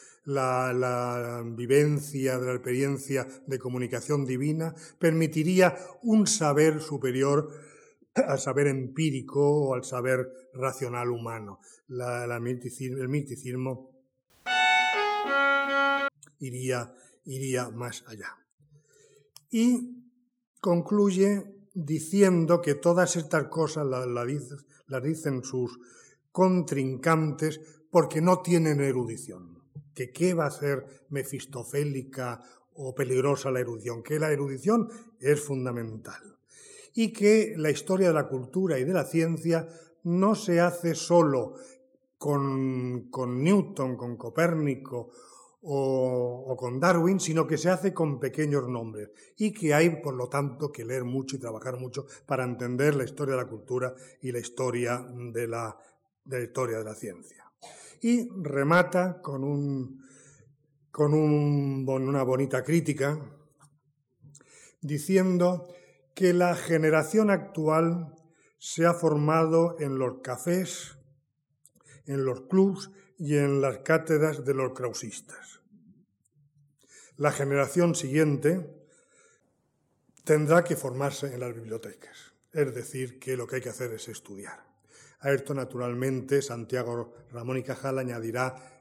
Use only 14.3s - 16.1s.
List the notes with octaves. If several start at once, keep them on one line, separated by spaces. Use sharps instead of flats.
F#5 A5
G#4
C#4
C#4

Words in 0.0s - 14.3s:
La, vivencia de la experiencia de comunicación divina permitiría un saber superior al saber empírico o al saber racional humano. el misticismo